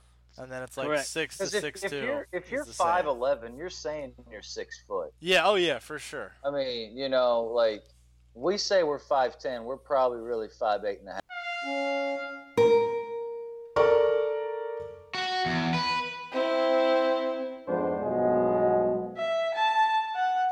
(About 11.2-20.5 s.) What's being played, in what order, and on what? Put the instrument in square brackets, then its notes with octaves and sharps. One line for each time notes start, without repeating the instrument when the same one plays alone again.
[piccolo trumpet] F5
[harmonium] C#4
[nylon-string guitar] A#4
[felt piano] A4 A#4 D5 C#6
[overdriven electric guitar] F#4
E2
B4
[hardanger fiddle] C4 E4
[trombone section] F2 G#2 G#3 B3 D4 C5
B1 G2 B2 F3 G#3
[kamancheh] E5
A5
F#5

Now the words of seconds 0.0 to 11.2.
And then it's like Correct. six to Because if, six if two. you're if you're five eleven, you're saying you're six foot. Yeah. Oh yeah, for sure. I mean, you know, like we say we're five ten, we're probably really five eight and a half.